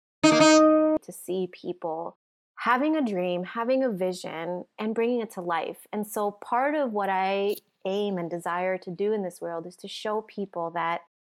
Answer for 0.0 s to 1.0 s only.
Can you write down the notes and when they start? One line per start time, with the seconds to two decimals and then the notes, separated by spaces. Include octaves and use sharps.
0.23 D#4
0.32 A#3
0.40 D#4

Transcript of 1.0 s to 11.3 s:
to see people having a dream, having a vision, and bringing it to life. And so, part of what I aim and desire to do in this world is to show people that